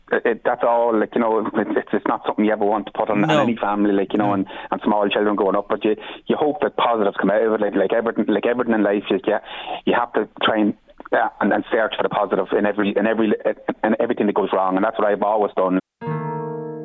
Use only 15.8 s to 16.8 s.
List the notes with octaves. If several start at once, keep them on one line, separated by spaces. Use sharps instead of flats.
D#3 A3 A#3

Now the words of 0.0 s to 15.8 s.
it, that's all. Like you know, it's, it's not something you ever want to put on, no. on any family. Like you know, and, and small children growing up. But you you hope that positives come out of it. Like like everything like everything in life, you yeah, you have to try and yeah, and, and search for the positive in every in every in everything that goes wrong, and that's what I've always done.